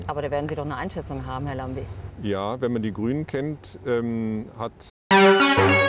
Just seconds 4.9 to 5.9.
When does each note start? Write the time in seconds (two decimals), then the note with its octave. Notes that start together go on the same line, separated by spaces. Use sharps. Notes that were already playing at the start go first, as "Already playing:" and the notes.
5.11 G3
5.26 F#6
5.40 C#4
5.57 G2
5.69 C#5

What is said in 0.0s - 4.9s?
Aber da werden Sie doch eine Einschätzung haben, Herr Lambi. Ja, wenn man die Grünen kennt, ähm, hat